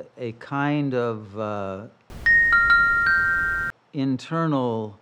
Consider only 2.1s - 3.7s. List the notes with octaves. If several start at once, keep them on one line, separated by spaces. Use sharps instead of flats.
A#6
F6
F6
G6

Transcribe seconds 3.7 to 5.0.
internal